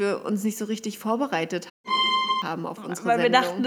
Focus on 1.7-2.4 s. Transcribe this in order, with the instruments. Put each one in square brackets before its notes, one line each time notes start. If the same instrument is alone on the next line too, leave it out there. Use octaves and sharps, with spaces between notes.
[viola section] C6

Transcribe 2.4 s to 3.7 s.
haben auf unsere Weil wir Sendung. dachten,